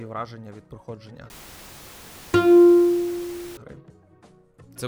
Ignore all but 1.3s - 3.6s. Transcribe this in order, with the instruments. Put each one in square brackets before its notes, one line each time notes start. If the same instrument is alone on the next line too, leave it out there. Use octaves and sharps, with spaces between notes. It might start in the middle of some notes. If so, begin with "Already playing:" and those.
[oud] F4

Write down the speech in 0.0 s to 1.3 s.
враження від проходження